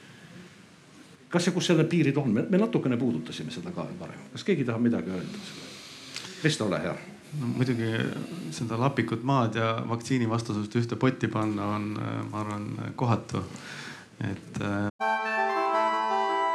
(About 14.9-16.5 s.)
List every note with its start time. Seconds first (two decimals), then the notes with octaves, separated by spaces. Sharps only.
15.00 A3 G5
15.19 A3
15.25 A5
15.37 G4
15.49 C6
15.56 E4
15.73 A3 B5
15.92 A3
16.10 G4
16.29 E4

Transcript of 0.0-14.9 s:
kas ja kus selle piirid on, me natukene puudutasime seda ka varem, kas keegi tahab midagi öelda? Risto, ole hea no muidugi seda lapikut maad ja vaktsiinivastasust ühte potti panna on, ma arvan, kohatu. et